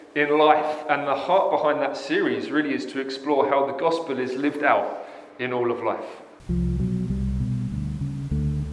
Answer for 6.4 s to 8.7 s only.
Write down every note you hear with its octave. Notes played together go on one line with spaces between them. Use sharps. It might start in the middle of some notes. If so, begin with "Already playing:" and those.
C2 F3
B2 F#3
C2 G3
B2
D2
C#3
D2 A3